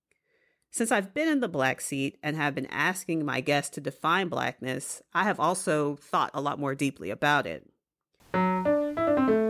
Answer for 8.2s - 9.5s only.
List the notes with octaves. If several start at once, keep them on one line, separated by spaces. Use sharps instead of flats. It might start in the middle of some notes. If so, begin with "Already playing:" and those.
F#3
D4
E4
D4
C4
A3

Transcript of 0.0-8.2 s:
Since I've been in the black seat and have been asking my guests to define blackness, I have also thought a lot more deeply about it